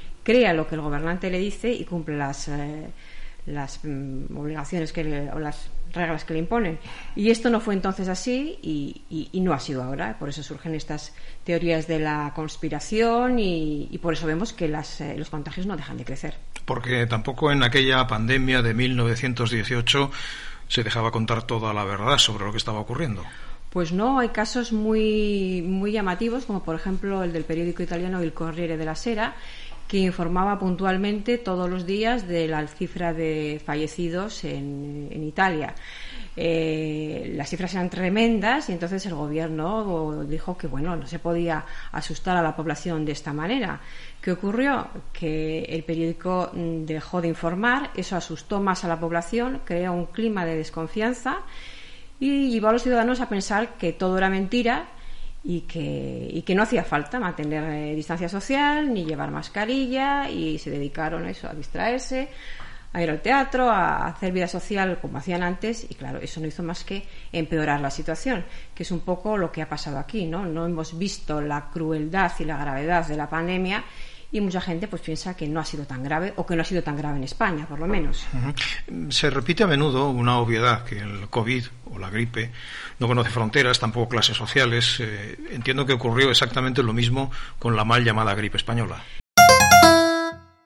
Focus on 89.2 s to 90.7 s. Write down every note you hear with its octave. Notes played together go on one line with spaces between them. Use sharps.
F5
C5
G#5
F5
E4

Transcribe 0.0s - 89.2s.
crea lo que el gobernante le dice y cumple las, eh, las mm, obligaciones que o las reglas que le imponen. Y esto no fue entonces así y, no ha sido ahora. Por eso surgen estas teorías de la conspiración y, por eso vemos que las, eh, los contagios no dejan de crecer. Porque tampoco en aquella pandemia de 1918 se dejaba contar toda la verdad sobre lo que estaba ocurriendo. Pues no, hay casos muy, muy llamativos, como por ejemplo el del periódico italiano Il Corriere della Sera, que informaba puntualmente todos los días de la cifra de fallecidos en, Italia. Eh, las cifras eran tremendas y entonces el gobierno dijo que bueno no se podía asustar a la población de esta manera. ¿Qué ocurrió? Que el periódico mm, dejó de informar, eso asustó más a la población, creó un clima de desconfianza y llevó a los ciudadanos a pensar que todo era mentira y que, y que no hacía falta mantener eh, distancia social ni llevar mascarilla y se dedicaron a eso, a distraerse, a ir al teatro, a hacer vida social como hacían antes y claro, eso no hizo más que empeorar la situación, que es un poco lo que ha pasado aquí, ¿no? No hemos visto la crueldad y la gravedad de la pandemia y mucha gente pues piensa que no ha sido tan grave o que no ha sido tan grave en España, por lo menos. Se repite a menudo una obviedad que el COVID o la gripe no conoce fronteras, tampoco clases sociales. Eh, entiendo que ocurrió exactamente lo mismo con la mal llamada gripe española.